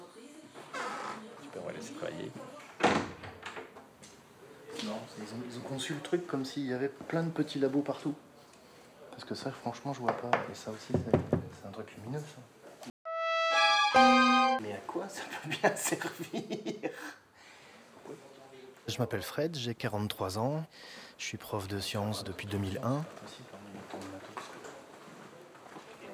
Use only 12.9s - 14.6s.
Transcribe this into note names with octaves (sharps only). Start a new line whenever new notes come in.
E5
G#5 D6
B3 C5 G5 C6 D#6 G6